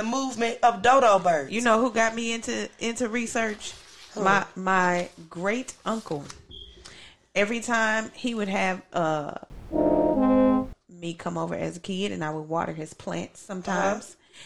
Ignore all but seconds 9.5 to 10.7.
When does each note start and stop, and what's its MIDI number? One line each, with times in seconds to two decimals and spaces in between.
9.72 10.09 38
9.72 10.09 53
9.72 10.09 62
9.72 10.09 63
10.14 10.57 56
10.14 10.57 60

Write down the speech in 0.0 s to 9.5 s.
the movement of dodo birds. You know who got me into into research? My my great uncle. Every time he would have uh